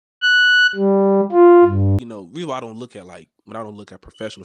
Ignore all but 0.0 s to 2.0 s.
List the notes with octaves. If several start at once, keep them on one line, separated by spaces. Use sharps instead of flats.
F#6
G3
F4
G2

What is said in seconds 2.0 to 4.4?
you know, real, I don't look at like when I don't look at professional